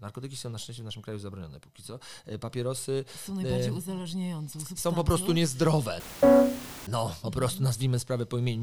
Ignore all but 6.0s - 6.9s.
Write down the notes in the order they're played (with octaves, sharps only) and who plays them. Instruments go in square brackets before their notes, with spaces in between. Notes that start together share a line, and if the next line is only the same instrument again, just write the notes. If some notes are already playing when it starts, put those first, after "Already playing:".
[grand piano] B3 C#4